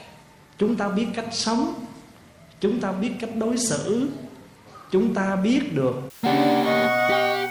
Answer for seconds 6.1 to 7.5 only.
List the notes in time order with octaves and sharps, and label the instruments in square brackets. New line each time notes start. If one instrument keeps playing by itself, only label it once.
[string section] C#3 D4 [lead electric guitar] A#3 G4 [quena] F#5
[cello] B2 F#5 [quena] D#5 [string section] C#6
[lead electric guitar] G4 G5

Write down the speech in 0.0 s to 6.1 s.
Chúng ta biết cách sống. Chúng ta biết cách đối xử. Chúng ta biết được